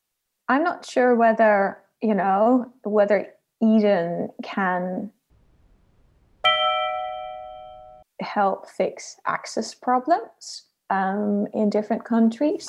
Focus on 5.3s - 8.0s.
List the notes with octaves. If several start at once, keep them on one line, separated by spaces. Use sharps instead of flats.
D#5 F#5 E6 B6 D7 G7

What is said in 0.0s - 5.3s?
I'm not sure whether, you know, whether EHDEN can